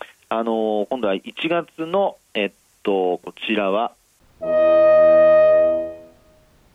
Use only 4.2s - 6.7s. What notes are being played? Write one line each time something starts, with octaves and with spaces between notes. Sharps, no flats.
E2 D#5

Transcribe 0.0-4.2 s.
あの、今度は1月の、えっ と、こちらは、